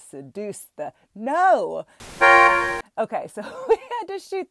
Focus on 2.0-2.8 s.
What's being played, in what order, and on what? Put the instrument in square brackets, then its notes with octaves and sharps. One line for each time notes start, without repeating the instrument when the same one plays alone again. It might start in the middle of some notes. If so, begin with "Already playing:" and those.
[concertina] F4 A#4 C#5 G5